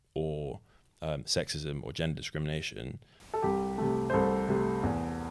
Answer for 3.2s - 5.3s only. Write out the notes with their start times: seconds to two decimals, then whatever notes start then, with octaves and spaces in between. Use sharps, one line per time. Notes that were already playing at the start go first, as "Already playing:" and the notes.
3.34 A4
3.42 C2 G4
3.78 C3 A3
4.10 C5
4.13 C2 A4
4.48 C3 A3
4.83 E2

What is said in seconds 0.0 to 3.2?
or um, sexism or gender discrimination,